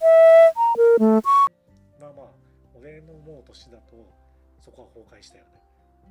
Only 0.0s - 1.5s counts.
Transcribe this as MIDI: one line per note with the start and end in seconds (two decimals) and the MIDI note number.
0.02 0.47 76
0.57 0.76 82
0.77 0.97 70
0.99 1.19 57
1.25 1.44 85